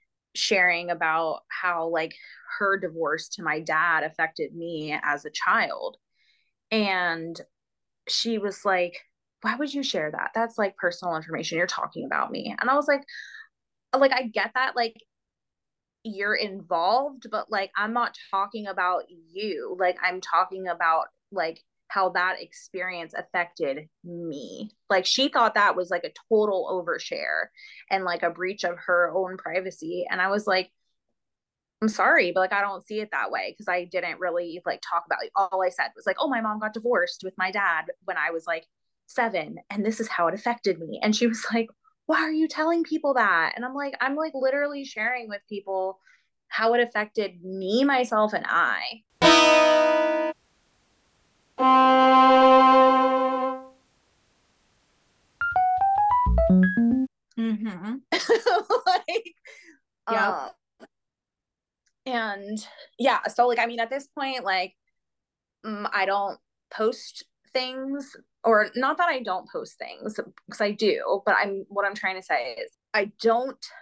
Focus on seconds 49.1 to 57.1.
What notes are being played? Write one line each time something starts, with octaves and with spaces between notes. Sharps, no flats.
B3 D#4 E4
C4 C5
F6
F#5
G5
G#5
B5
A#1
E5
F#3
G#6
A#3
C4